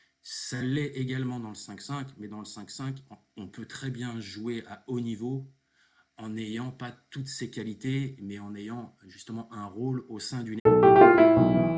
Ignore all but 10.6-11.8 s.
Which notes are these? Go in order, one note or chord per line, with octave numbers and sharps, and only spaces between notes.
B1 A4
A2 G4
G4
A2 F4
A2 E4
B1
E3